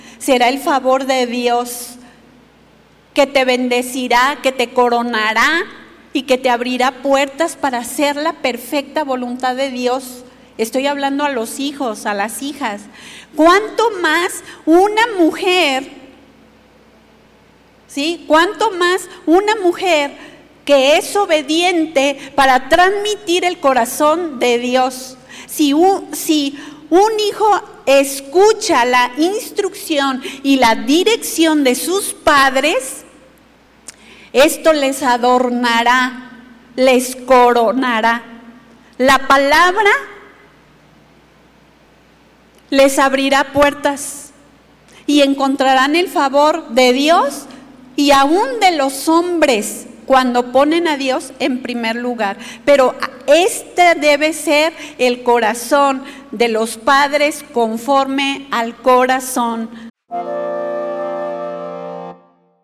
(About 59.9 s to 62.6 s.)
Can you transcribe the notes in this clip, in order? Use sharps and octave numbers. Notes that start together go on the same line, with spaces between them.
F3 A#3 C4 F5
D5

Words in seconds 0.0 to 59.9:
será el favor de Dios que te bendecirá, que te coronará y que te abrirá puertas para hacer la perfecta voluntad de Dios. Estoy hablando a los hijos, a las hijas. ¿Cuánto más una mujer, ¿sí? ¿Cuánto más una mujer que es obediente para transmitir el corazón de Dios. Si un, si un hijo escucha la instrucción y la dirección de sus padres, esto les adornará, les coronará. La palabra les abrirá puertas y encontrarán el favor de Dios y aún de los hombres cuando ponen a Dios en primer lugar. Pero este debe ser el corazón de los padres conforme al corazón